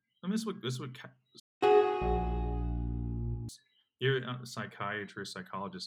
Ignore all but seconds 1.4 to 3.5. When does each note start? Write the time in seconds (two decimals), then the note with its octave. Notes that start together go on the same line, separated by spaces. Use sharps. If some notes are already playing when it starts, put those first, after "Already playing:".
1.62 F#4 G#4
2.02 A#1